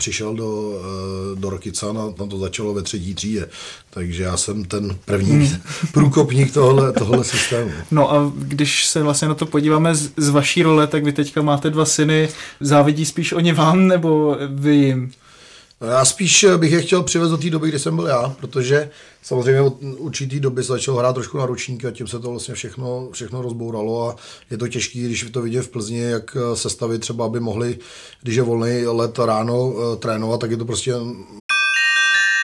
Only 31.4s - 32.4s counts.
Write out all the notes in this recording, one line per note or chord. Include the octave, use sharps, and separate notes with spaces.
D6 G6 D#7
A#6 F7
G6
A6